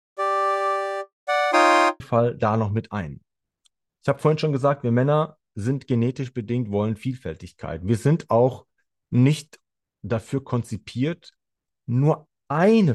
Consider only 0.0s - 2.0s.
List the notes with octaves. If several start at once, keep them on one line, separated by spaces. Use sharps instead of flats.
G4 D5
D5 F#5
D#4 F4 C#5 G5 C6 D#6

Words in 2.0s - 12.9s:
Fall da noch mit ein. Ich habe vorhin schon gesagt, wir Männer sind genetisch bedingt, wollen Vielfältigkeit. Wir sind auch nicht dafür konzipiert, nur eine